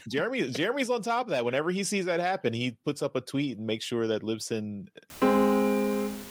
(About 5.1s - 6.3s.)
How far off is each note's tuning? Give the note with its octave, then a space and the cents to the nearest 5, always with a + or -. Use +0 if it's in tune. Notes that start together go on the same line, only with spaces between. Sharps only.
G#3 -10 C4 +0